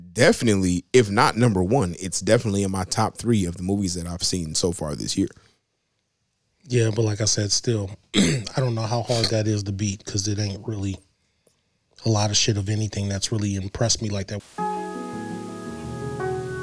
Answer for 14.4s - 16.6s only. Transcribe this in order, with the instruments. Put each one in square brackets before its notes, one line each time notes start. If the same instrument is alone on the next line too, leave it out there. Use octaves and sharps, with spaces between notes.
[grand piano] F#3 [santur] G#4
[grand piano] E4
B3
A2
F#3
E4
D#2
E1
C#3
[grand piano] E1 [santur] F#4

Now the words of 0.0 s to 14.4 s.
definitely, if not number one, it's definitely in my top three of the movies that I've seen so far this year. Yeah, but like I said, still, I don't know how hard that is to beat because it ain't really a lot of shit of anything that's really impressed me like that.